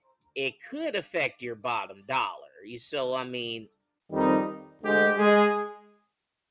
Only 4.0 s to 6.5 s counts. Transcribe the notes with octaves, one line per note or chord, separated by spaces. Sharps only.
F2 D#3 G3 C4 D#4
D2 D3 G#3 G4
G#3 G#4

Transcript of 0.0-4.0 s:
it could affect your bottom dollar. So I mean,